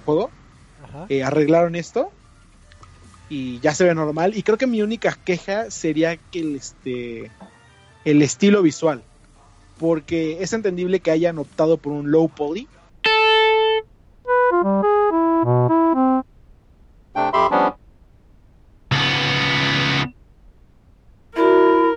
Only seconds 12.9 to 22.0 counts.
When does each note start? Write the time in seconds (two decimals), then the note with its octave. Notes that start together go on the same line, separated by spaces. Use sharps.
13.06 A4
14.28 B4
14.52 F4
14.64 G3
14.83 G#4
15.11 E4
15.44 B2
15.69 E4
15.94 C4
17.16 C3 A3 D4 G5
17.33 F2 G4 E5 B5 C6
17.51 F3 G3 B3 C#4 D4
18.92 C#2 B3
21.36 E4 F#4 A#4 D5 E5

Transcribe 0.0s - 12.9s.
juego, Ajá. eh, arreglaron esto y ya se ve normal. Y creo que mi única queja sería que el, este, el estilo visual, porque es entendible que hayan optado por un low poly,